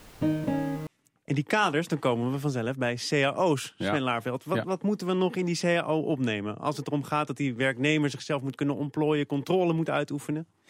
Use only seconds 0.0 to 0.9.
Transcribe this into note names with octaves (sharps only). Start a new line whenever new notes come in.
D#3 D#4
D#3 C#4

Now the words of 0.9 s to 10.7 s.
En die kaders, dan komen we vanzelf bij cao's, Sven ja. Laarveld. Wat, ja. wat, moeten we nog in die cao opnemen? Als het erom gaat dat die werknemer zichzelf moet kunnen ontplooien... controle moet uitoefenen?